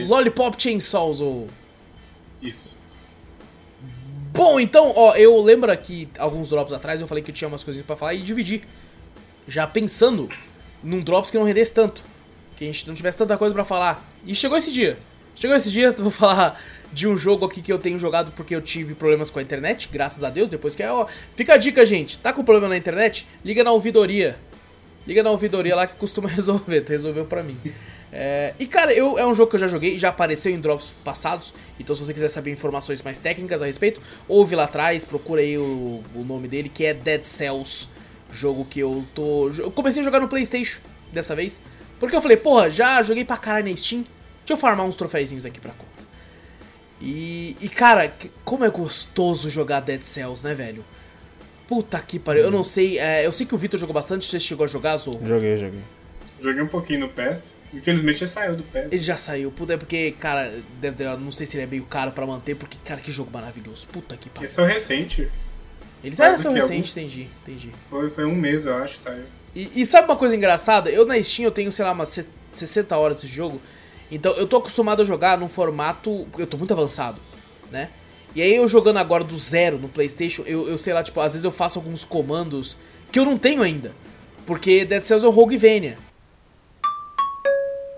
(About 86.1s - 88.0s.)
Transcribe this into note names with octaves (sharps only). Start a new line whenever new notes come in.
D6
C#6
C#5